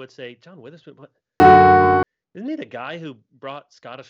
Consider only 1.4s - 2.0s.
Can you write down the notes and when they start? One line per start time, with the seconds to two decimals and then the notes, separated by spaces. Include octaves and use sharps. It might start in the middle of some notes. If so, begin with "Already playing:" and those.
Already playing: F#2 D3 A3 F#4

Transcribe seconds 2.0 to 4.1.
Isn't he the guy who brought Scottish